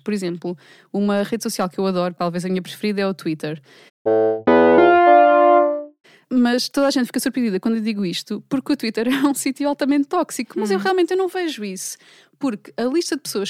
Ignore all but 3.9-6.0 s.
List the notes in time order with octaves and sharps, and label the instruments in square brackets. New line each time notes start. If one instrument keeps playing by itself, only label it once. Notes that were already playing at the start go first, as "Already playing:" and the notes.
[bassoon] A2
[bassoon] E2 [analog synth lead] B3
[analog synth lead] F4
[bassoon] D4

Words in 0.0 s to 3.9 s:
Por exemplo, uma rede social que eu adoro, talvez a minha preferida, é o Twitter